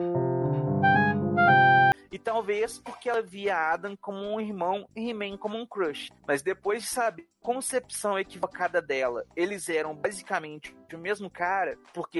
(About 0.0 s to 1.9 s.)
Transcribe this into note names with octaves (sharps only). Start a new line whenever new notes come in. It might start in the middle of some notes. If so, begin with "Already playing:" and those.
Already playing: F3
C3
D3
G2
G5
G#3 G#5
F3
F5
C3 G5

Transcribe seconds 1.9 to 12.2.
E talvez porque ela via Adam como um irmão e He-Man como um crush. Mas depois de saber a concepção equivocada dela, eles eram basicamente o mesmo cara, porque